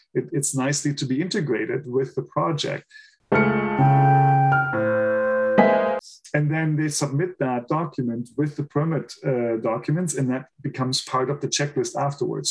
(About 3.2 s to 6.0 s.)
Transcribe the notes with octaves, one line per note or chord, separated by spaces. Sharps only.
C#2 G#3 A3 F6 C#7
C#3 G5
F6
A2 C5
G#3 A#3 B4 E5 G#5 B6